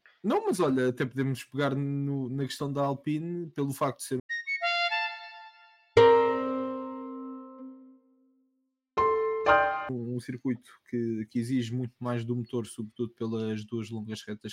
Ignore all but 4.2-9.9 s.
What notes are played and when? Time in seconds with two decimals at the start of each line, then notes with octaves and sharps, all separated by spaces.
4.30 A#6
4.47 C#7
4.61 F5
4.90 A5
5.97 C4 A#4 D5
8.97 A4 C6
9.46 D5 G5 C6 D#6 F6 G6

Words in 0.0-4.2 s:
não, mas olha, até podemos pegar no, na questão da Alpine, pelo facto de ser